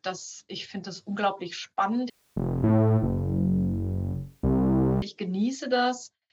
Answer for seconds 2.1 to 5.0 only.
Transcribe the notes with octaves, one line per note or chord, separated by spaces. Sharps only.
F1
A2
F#1
C2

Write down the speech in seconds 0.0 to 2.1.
Das, ich finde das unglaublich spannend.